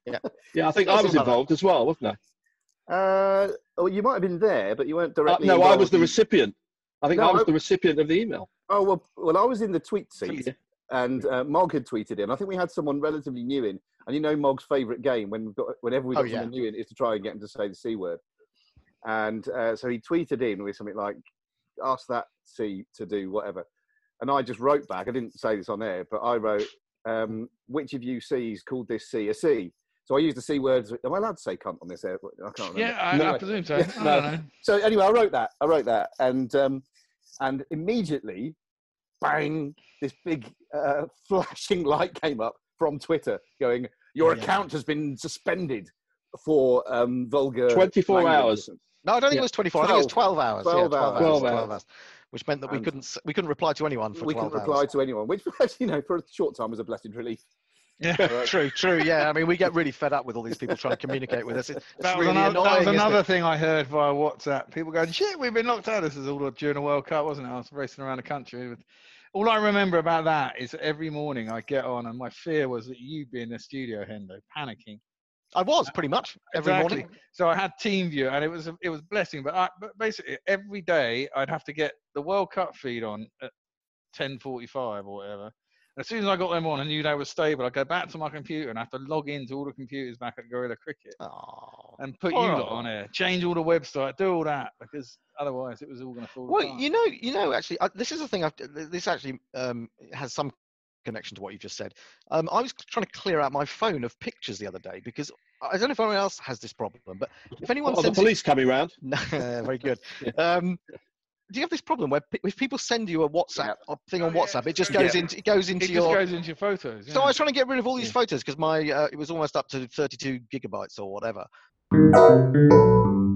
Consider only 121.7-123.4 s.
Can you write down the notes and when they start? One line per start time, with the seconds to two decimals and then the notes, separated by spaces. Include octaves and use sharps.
121.91 G2 B2 D#3
122.13 F#4 A#4 B4 D#5 E5 F#5
122.29 C3
122.54 D3
122.70 A#1 F#3 A4 B4
123.05 G2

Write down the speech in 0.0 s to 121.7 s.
Yeah. yeah, I think I was about that. involved as well, wasn't I? Uh, oh, you might have been there, but you weren't Uh, directly. no, I was the recipient. I think No, I was I- the recipient of the email. Oh well, well, I was in the tweet seat. Yeah. and uh, Mog had tweeted in. I think we had someone relatively new in, and you know Mog's favourite game when we've got whenever we Oh, got yeah. someone new in is to try and get him to say the c word. And uh, so he tweeted in with something like, "Ask that C to do whatever," and I just wrote back. I didn't say this on air, but I wrote, um, "Which of you C's called this C a C?" So I used the c words. Am I allowed to say cunt on this air? I can't remember. Yeah, I, I presume so. I no. don't know. So anyway, I wrote that. I wrote that, and um, and immediately, bang! This big uh, flashing light came up from Twitter, going, "Your Yeah. account has been suspended for um, vulgar." 24 language." hours. No, I don't think Yeah. it was 24. I think it was 12 hours. 12 yeah, 12 hours. hours. 12 12 hours. Hours. Which meant that we couldn't we couldn't reply to anyone for We couldn't hours. reply to anyone, which, you know, for a short time was a blessed relief. Yeah. True, true. Yeah, I mean, we get really fed up with all these people trying to communicate with us. It's That was another, annoying. that was another it? thing I heard via WhatsApp. People going, "Shit, we've been locked out." This is all during the World Cup, wasn't it? I was racing around the country. With, all I remember about that is every morning I get on, and my fear was that you'd be in the studio, Hendo, panicking. I was pretty much every Exactly. morning. So I had TeamViewer, and it was a, it was a blessing. But, I, but basically, every day I'd have to get the World Cup feed on at 10:45 or whatever. And as soon as I got them on, I knew they were stable. I'd go back to my computer and have to log into all the computers back at Guerilla Cricket Oh. and put you lot on there, change all the website, do all that because otherwise it was all going to fall Well, apart. you know, you know, actually, uh, this is the thing. I've, this actually um, has some connection to what you just said. Um, I was trying to clear out my phone of pictures the other day because I don't know if anyone else has this problem, but if anyone Oh, the sends you- police coming round. No, very good. Um, do you have this problem where pe- if people send you a WhatsApp a thing on Oh, yeah. WhatsApp, it just Yeah. goes into it goes into it just your. goes into your photos. So I was trying to get rid of all these Yeah. photos because my uh, it was almost up to 32 gigabytes or whatever,